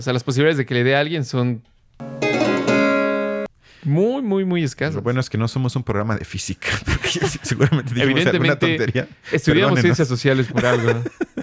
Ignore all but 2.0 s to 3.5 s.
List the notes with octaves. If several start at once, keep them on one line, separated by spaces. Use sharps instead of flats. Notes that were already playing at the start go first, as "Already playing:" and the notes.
Already playing: D#2 C#3
D#4 G#4
C#4 F#4
D#4
G#3 C#4
F#3
G#3 C#4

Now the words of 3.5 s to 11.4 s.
muy, muy, muy escaso. Lo bueno es que no somos un programa de física, porque seguramente Evidentemente, tontería. Estudiamos ciencias sociales por algo.